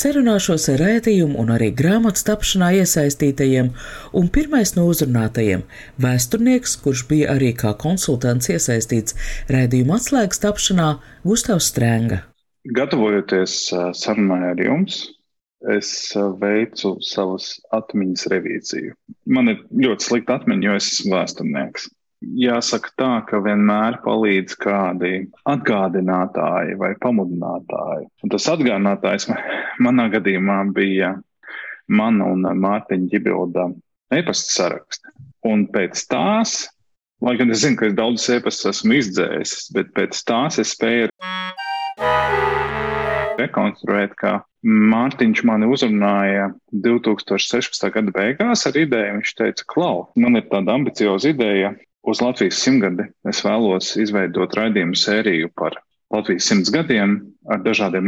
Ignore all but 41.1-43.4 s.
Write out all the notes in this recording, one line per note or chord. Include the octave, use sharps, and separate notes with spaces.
F#3 C#6
G5 A#5 G6
D2 C#3 B4 D#5 G#5 A5 B5
G4 G#4
A3 G#4
D#5 E5